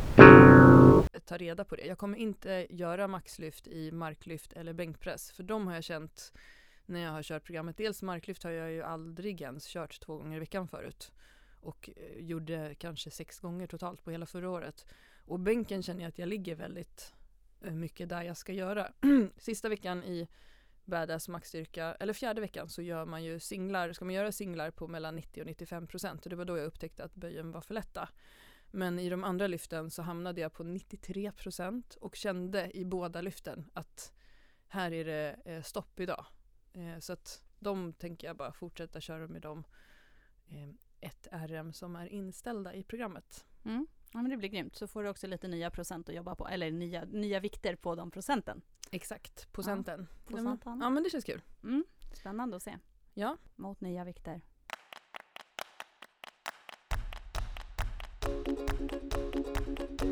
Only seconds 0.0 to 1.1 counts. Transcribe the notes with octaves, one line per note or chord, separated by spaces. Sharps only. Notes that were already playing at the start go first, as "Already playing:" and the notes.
G1 C3 F3 F#3